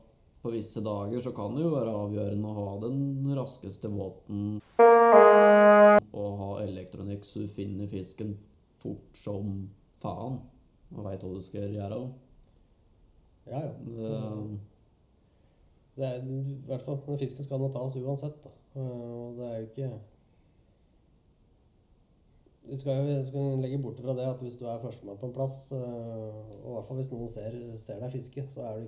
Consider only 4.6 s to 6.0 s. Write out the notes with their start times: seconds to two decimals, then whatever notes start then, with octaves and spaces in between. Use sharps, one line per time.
4.79 A#3
5.13 G#3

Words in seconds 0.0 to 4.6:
På visse dager så kan det jo være avgjørende å ha den raskeste båten